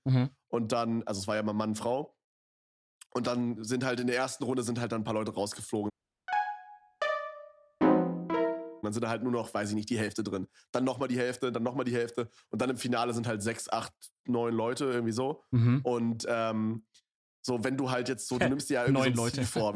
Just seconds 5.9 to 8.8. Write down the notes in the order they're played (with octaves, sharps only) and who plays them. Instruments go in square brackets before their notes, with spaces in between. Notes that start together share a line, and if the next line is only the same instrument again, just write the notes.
[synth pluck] F#5 G#5
D5 D#5
F3 F#3 G#3 B3 C4 D#4
E4 A#4